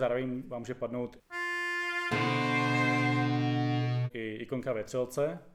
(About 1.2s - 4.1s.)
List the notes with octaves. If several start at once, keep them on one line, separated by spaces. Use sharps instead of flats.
F4
B2 D3 C5